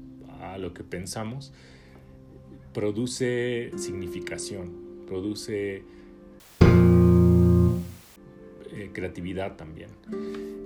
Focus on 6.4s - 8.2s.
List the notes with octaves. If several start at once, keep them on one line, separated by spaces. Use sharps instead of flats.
F2 A#2 F3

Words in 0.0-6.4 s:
a lo que pensamos, produce significación, produce